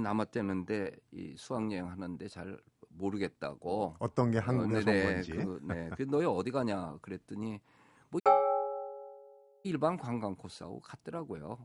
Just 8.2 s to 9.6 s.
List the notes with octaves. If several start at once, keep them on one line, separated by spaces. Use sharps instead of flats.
G#4 C#5 G5 G#5 E6